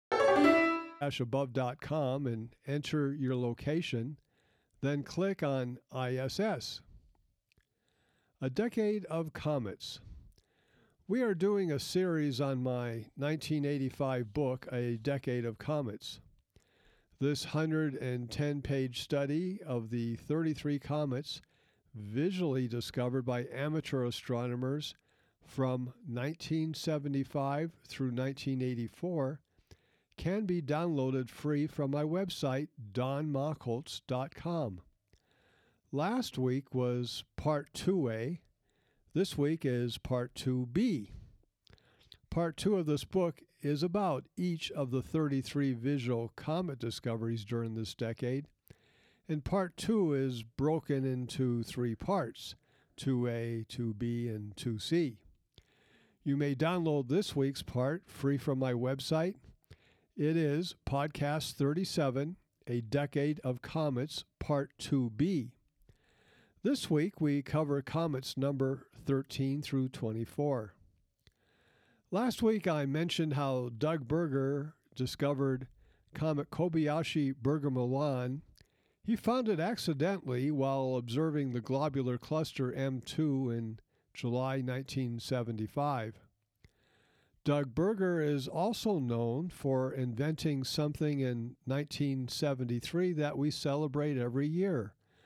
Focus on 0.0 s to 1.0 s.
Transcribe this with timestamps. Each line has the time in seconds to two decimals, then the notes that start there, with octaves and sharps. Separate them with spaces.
0.12 A4
0.20 C#5
0.28 G4
0.36 D4
0.44 E4